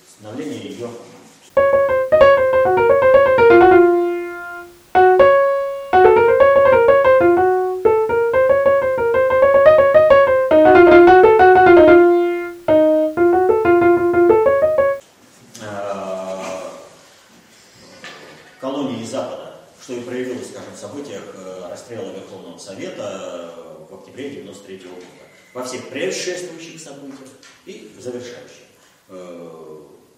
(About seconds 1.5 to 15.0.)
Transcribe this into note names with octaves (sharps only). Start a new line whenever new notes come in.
C#5
C#5
C5
D#5
C#5
C5
C5
F#4
A#4
C#5
C5
C#5
C5
A#4
F4
F#4
F4
F#4
C#5
F#4
A4
A#4
C5
C#5
C#5
C5
A#4
C#5
C5
F4
F#4
A4
A#4
C5
C#5
C#5
C5
A#4
C5
C5
C#5
C#5
D#5
C#5
D#5
C#5
C5
D#4
F#4
F4
D#4
F4
F#4
A4
F#4
F#4
F4
D#4
F4
D#4
F4
F#4
A4
F4
F4
F4
F4
A4
C#5
D#5
C#5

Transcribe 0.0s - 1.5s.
становления ее